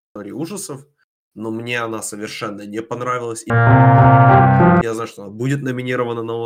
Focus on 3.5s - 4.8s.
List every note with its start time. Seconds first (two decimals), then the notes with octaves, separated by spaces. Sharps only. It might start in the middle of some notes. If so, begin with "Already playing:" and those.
Already playing: A#2 A#3
3.67 C3
3.98 C3
4.29 G2 G3 G4
4.60 F3